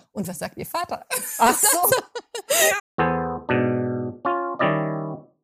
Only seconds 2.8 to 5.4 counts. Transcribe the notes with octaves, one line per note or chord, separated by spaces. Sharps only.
E2 B3 A4 C5 G#5
G#2 B2 D4
C#4 F4
D#3 G3 C#4 E4 D5 D#5